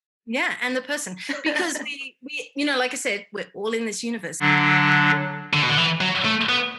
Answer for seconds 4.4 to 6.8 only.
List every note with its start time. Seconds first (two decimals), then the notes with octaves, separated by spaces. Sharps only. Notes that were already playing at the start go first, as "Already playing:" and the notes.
Already playing: D3 F#3 D4
5.53 D3
5.63 B2
5.69 D3
5.78 E3
6.01 F#3
6.25 A3
6.49 B3